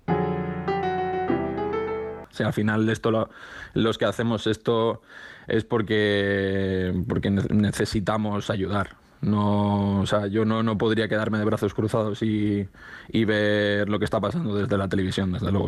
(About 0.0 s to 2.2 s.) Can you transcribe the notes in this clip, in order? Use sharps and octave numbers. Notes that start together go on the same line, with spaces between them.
F2 D3 F#3 G#4
G4
F#4
F#4
F#4
E2 C3 E3 G3 G4
G#4
A4
A4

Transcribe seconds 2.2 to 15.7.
O sea, al final esto lo- los que hacemos esto es porque, porque ne- necesitamos ayudar. No, o sea, yo no, no podría quedarme de brazos cruzados y, y ver lo que está pasando desde la televisión, desde luego.